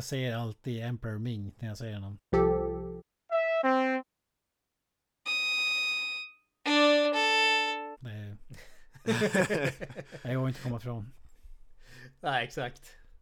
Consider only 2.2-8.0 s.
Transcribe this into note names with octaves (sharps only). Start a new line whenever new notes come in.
C2 F3 G4 A4
E5
C4
D#6
D4 D5
A4